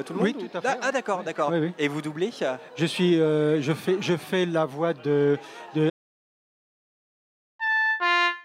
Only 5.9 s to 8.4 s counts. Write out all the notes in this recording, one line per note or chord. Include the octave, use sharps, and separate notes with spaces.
A5
F4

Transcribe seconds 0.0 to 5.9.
tout le monde Oui, ou- tout à fait, Ah, ah, d'accord, d'accord. Oui, oui. Et vous doublez? Je suis, euh, je fais, je fais la voix de, de